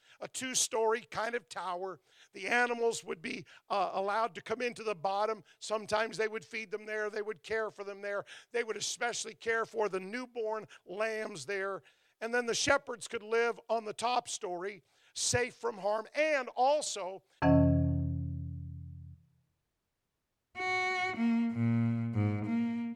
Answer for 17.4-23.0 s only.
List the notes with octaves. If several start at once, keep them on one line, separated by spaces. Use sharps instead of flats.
F2 C3 E3 C#4 D#5 F#5
F#4
A#3
A#2
G#2
A#3